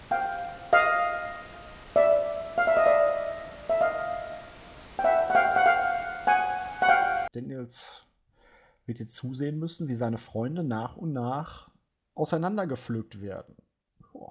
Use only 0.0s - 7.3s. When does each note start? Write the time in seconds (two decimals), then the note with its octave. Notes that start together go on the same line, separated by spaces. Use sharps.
0.11 F5 G5
0.73 D#5 F5
1.96 D5 E5
2.58 F5
2.67 E5
2.77 D#5
2.86 D5 E5
3.70 E5
3.81 D#5 F5
4.99 G5
5.04 E5 F#5
5.30 F#5
5.35 F5 G5
5.56 F#5
5.66 F5 G5
6.27 F#5 G#5
6.82 F#5
6.89 F5 G5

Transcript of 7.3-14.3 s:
Daniels wird jetzt zusehen müssen, wie seine Freunde nach und nach auseinandergepflückt werden.